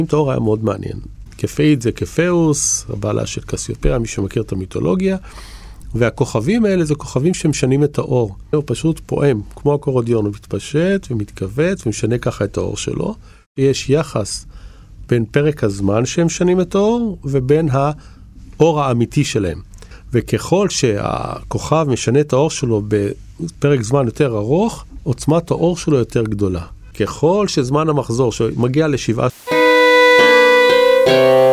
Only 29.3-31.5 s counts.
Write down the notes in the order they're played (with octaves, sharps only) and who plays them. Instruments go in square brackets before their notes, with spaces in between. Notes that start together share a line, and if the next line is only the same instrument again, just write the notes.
[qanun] D#4 [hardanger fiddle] B4
[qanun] A#3 D4
C5 C6
C3 C#5 G5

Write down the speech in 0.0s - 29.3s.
את האור היה מאוד מעניין. כפאית זה כפאוס, הבעלה של קסיופיה, מי שמכיר את המיתולוגיה, והכוכבים האלה זה כוכבים שמשנים את האור. הוא פשוט פועם, כמו הקורודיון, הוא מתפשט ומתכווץ ומשנה ככה את האור שלו. יש יחס בין פרק הזמן שהם משנים את האור ובין האור האמיתי שלהם. וככל שהכוכב משנה את האור שלו בפרק זמן יותר ארוך, עוצמת האור שלו יותר גדולה. ככל שזמן המחזור, שמגיע לשבעה